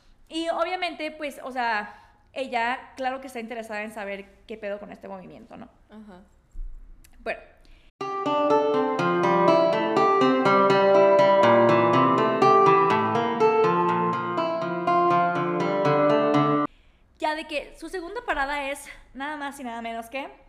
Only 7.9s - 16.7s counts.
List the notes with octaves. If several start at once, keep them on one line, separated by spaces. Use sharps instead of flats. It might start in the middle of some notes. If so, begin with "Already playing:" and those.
G4
D4
A4
C4
F3
G3
E4
A3
G4
C4
G3
G3
E4
G3
A#2
E3
C3
A3
G4
E3
A2
A#3
A4
F3
A#2
F3
E4
F3
F4
F3
D3
G3
D3
A3
D3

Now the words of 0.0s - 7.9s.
Y obviamente pues, o sea, ella claro que está interesada en saber qué pedo con este movimiento, ¿no? Ajá. Bueno,